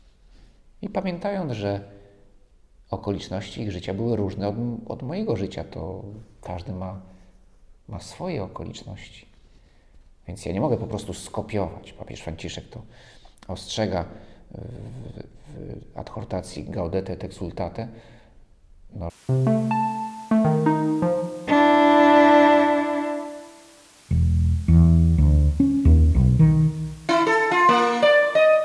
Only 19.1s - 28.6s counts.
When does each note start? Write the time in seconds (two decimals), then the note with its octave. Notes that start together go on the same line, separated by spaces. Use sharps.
19.29 C3
19.47 A3
19.71 A5
20.31 A3
20.45 D#3
20.66 D#4
21.02 F3
21.47 D4 E4
24.11 E1
24.68 E2
25.18 D2
25.60 C#4
25.85 D#2
26.15 B1
26.39 D#3
27.09 E4
27.27 A4
27.51 F4
27.69 A#3
28.02 D5
28.35 D#5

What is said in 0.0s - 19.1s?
I pamiętając, że okoliczności ich życia były różne od, od mojego życia, to każdy ma, ma swoje okoliczności. Więc ja nie mogę po prostu skopiować. Papież Franciszek to ostrzega w, w adhortacji Gaudete et Exultate, no,